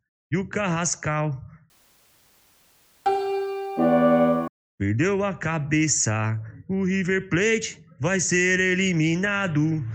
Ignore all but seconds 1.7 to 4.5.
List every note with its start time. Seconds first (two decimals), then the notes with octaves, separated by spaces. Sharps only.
3.06 G4
3.78 E2 C#5 D5 F#5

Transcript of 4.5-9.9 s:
perdeu a cabeça. O River Plate vai ser eliminado